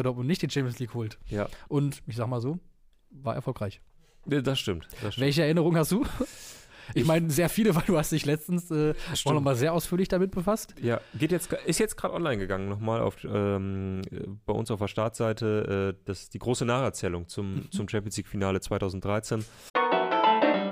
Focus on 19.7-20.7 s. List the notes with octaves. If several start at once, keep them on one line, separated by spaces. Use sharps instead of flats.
B3 A#4 F#5 C#6
F3 F#4 E5
C3 E4 A4
A3 F5 A5 B5
A3 C4 D4 D#4 F#4
G3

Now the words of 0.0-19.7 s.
Dortmund nicht die Champions League holt. ja. Und ich sag mal so, war erfolgreich. Ja, Das stimmt. Das stimmt. Welche Erinnerung hast du? Ich, Ich- meine, sehr viele, weil du hast dich letztens äh, auch nochmal sehr ausführlich damit befasst. Ja, geht jetzt, ist jetzt gerade online gegangen, nochmal auf, ähm, äh, bei uns auf der Startseite. Äh, das, die große Nacherzählung zum, zum Champions League-Finale 2013